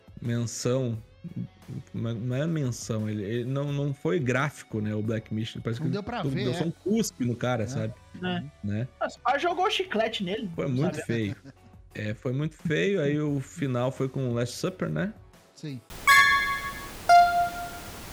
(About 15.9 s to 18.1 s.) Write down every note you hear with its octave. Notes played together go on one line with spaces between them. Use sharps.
C#6 G#6 A6 C7
F5